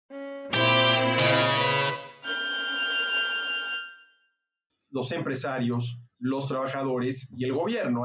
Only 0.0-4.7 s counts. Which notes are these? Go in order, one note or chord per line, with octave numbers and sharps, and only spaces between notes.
C#4
A#2 C4 E4 G4 C5
C#3 D#5
B4
F6 G6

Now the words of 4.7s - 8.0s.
los empresarios, los trabajadores y el gobierno.